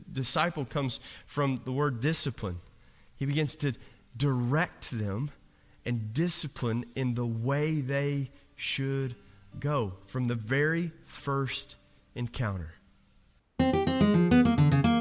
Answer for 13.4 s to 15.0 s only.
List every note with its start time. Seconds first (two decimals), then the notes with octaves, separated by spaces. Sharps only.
13.59 C4
13.73 G4
13.87 C4
14.01 G#3
14.14 F3
14.31 B3
14.45 A#3
14.58 D3
14.71 C#3
14.84 A#3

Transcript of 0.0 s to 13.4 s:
disciple comes from the word discipline. He begins to direct them and discipline in the way they should go from the very first encounter.